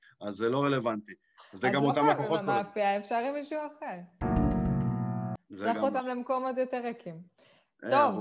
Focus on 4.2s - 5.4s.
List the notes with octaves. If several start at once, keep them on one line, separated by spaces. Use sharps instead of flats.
A2 D#3 F#3 A#3
D3
D3
C#3
B2